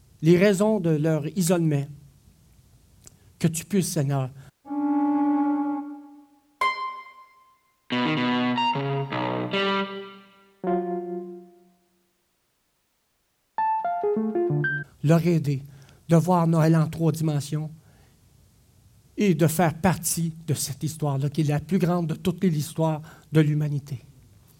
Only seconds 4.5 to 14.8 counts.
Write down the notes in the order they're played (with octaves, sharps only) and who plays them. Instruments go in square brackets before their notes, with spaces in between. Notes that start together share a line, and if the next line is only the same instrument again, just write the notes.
[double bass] C#4 D4
[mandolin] C6
[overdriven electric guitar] B2
D#3
B2
A#5
C#3
B1
G3
[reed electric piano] F#3 F4
A5
F5
G#4
A3
F4
D3
G6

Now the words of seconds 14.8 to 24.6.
leur aider de voir Noël en trois dimensions et de faire partie de cette histoire-là, qui est la plus grande de toute l'histoire de l'humanité.